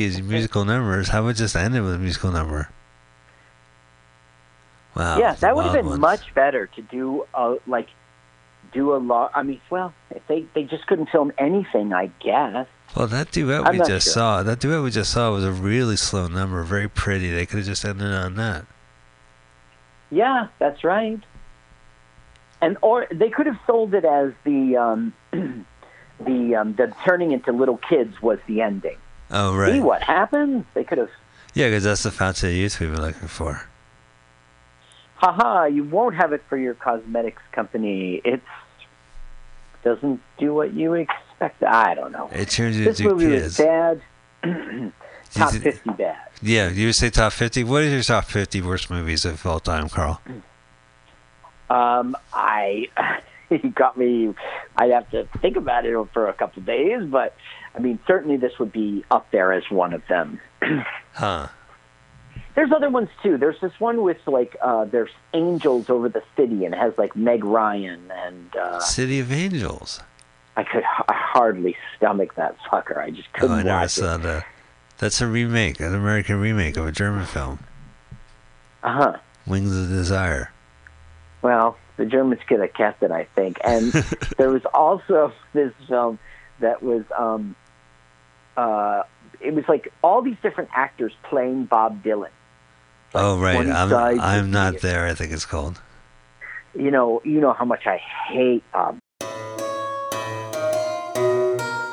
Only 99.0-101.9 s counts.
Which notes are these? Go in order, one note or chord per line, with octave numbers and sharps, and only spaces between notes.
A2
C#5
A2
D#3
F4
B2
A#4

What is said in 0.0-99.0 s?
is musical numbers, how about just end it with a musical number? Wow. yeah, that would have been ones. much better to do a like do a lot. I mean, well, they they just couldn't film anything, I guess. Well, that duet I'm we just sure. saw, that duet we just saw was a really slow number, very pretty. They could have just ended on that. Yeah, that's right. And or they could have sold it as the um, the um, the turning into little kids was the ending. Oh, right. See what happens? They could have. Yeah, because that's the fountain of youth we've been looking for. Haha! You won't have it for your cosmetics company. It doesn't do what you expect. I don't know. It turns you This into movie kids. was bad. Top did- fifty bad. Yeah, you would say top 50? What is your top 50 worst movies of all time, Carl? Um, I you got me. I'd have to think about it for a couple of days, but I mean, certainly this would be up there as one of them. Huh. There's other ones too. There's this one with like uh, there's angels over the city and it has like Meg Ryan and uh, City of Angels. I could h- hardly stomach that fucker. I just couldn't Oh, I never watch saw it. that. That's a remake, an American remake of a German film, Uh huh. Wings of Desire. Well, the Germans could have kept it, I think. And there was also this film that was um uh it was like all these different actors playing Bob Dylan. Oh right, I'm I'm not the- there. I think it's called. You know, you know how much I hate Bob